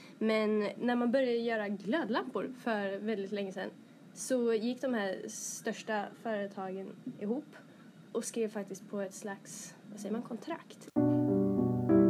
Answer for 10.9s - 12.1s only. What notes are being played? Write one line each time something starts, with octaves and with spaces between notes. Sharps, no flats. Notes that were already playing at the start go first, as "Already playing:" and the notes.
B2 D4
G3
B2
G3 E4